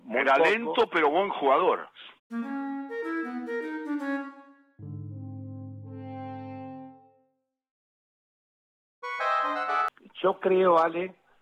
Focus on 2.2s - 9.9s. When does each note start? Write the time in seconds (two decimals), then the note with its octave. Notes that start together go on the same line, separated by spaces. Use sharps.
2.31 A#3
2.43 C#4
2.89 A#4
3.04 E4
3.24 B3
3.46 A#4
3.62 D#4
3.85 D4
3.99 C#4
4.79 G#2 D3
5.12 C4
5.84 C4 A4
9.03 B4 C#6
9.20 C5 D#5 E5 G5 G#5
9.43 D4 C5 D#5
9.55 F#5 E6
9.68 G#4 A4 D5 E5 F#5